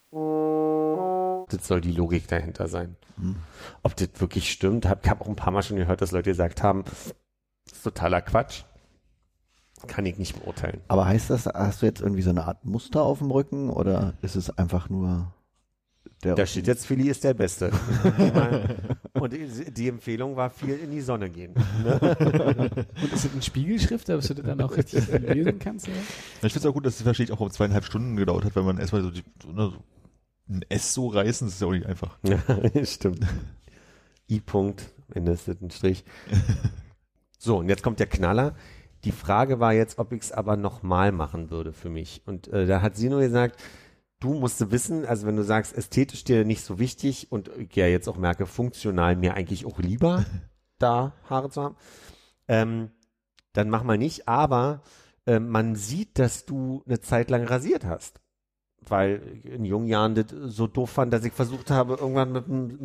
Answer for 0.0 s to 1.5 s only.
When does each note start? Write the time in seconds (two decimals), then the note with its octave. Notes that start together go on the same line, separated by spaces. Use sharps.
0.15 D#3
0.95 F#3